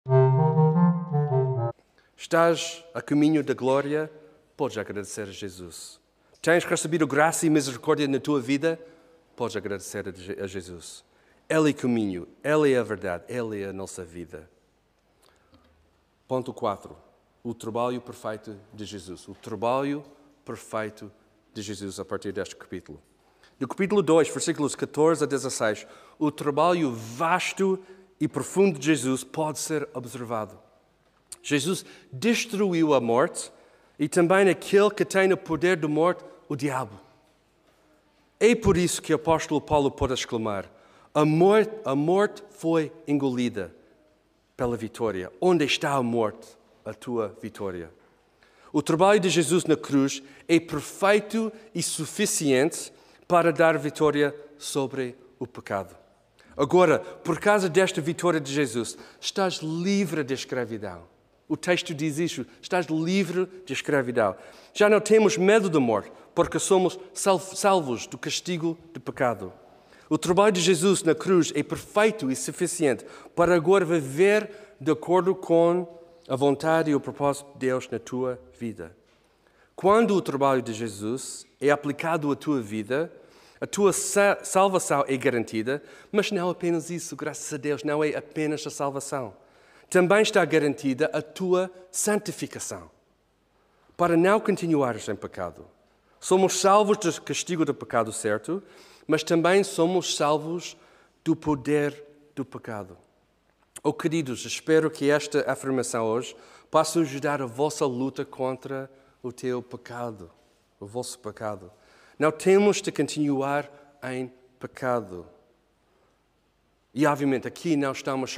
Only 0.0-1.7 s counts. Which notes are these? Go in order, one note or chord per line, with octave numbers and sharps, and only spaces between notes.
C3
D#3
D#3
F3
D3
C3
A#2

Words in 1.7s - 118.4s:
Estás a caminho da glória? Podes agradecer a Jesus. Tens recebido graça e misericórdia na tua vida? Podes agradecer a Jesus. Ele é o caminho, Ele é a verdade, Ele é a nossa vida. Ponto 4. O trabalho perfeito de Jesus. O trabalho perfeito de Jesus a partir deste capítulo. No capítulo 2, versículos 14 a 16, o trabalho vasto e profundo de Jesus pode ser observado. Jesus destruiu a morte e também aquele que tem o poder da morte o diabo. É por isso que o apóstolo Paulo pode exclamar: a morte, a morte foi engolida pela vitória. Onde está a morte? A tua vitória. O trabalho de Jesus na cruz é perfeito e suficiente para dar vitória sobre o pecado. Agora, por causa desta vitória de Jesus, estás livre da escravidão. O texto diz isso: estás livre de escravidão. Já não temos medo da morte, porque somos salvos do castigo do pecado. O trabalho de Jesus na cruz é perfeito e suficiente para agora viver de acordo com a vontade e o propósito de Deus na tua vida. Quando o trabalho de Jesus é aplicado à tua vida, a tua salvação é garantida, mas não apenas isso, graças a Deus, não é apenas a salvação. Também está garantida a tua santificação, para não continuares em pecado. Somos salvos do castigo do pecado, certo, mas também somos salvos do poder do pecado. Oh, queridos, espero que esta afirmação hoje possa ajudar a vossa luta contra o teu pecado, o vosso pecado. Não temos de continuar em pecado. E, obviamente, aqui não estamos